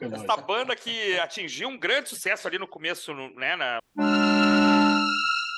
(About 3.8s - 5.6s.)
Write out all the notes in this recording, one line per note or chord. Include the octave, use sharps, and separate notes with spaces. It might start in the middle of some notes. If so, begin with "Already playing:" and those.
F#3 G#3 D4 E6 F6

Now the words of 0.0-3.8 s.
é lógico. Essa banda que atingiu um grande sucesso ali no começo, né? Na,